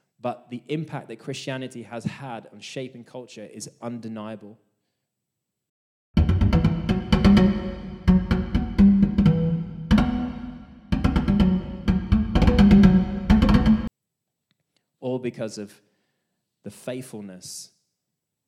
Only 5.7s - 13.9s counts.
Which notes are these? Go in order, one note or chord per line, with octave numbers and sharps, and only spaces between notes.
E2
F#2
G2
E3
E3
F#3
F#3
G3
F#3
F#3
F#3
B3
G3
F#3
F#3
E3
A3
B3
C4
C4
B3
G3
F#3
F#3
A3
B3
C4
B3
G3
G3
F#3
A3
C4
A3
B3
A3